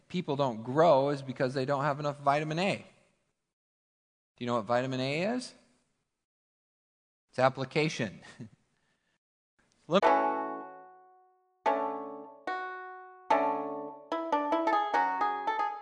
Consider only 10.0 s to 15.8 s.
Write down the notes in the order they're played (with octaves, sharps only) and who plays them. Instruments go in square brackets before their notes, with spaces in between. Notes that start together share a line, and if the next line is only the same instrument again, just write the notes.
[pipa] E3 A3 C#4 F#4
D3 A3 C#4
F#4
D3 A3 C#4
E4
D4
E4
A4
G#4
F#3 C#4 F#4
G#4
A4
G#4